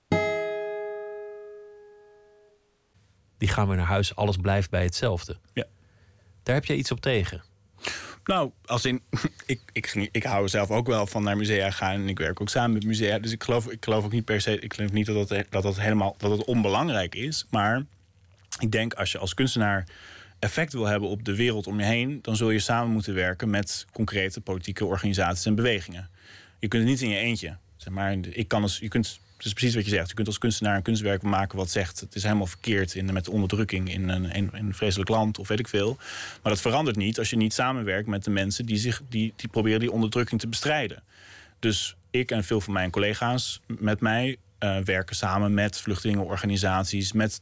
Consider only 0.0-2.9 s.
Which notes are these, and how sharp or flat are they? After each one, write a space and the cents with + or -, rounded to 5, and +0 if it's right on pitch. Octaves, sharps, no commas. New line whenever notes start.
G#4 +0 D#5 +45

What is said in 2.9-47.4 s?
die gaan weer naar huis, alles blijft bij hetzelfde. Ja. Daar heb jij iets op tegen? Nou, als in, ik, ik, ik hou zelf ook wel van naar musea gaan en ik werk ook samen met musea. Dus ik geloof, ik geloof ook niet per se, ik geloof niet dat dat, dat, dat helemaal dat het onbelangrijk is. Maar ik denk als je als kunstenaar effect wil hebben op de wereld om je heen, dan zul je samen moeten werken met concrete politieke organisaties en bewegingen. Je kunt het niet in je eentje. Zeg maar, ik kan als, je kunt het is precies wat je zegt. Je kunt als kunstenaar een kunstwerk maken wat zegt... het is helemaal verkeerd in, met onderdrukking in een, in een vreselijk land of weet ik veel. Maar dat verandert niet als je niet samenwerkt met de mensen... die, zich, die, die proberen die onderdrukking te bestrijden. Dus ik en veel van mijn collega's met mij uh, werken samen met vluchtelingenorganisaties, met,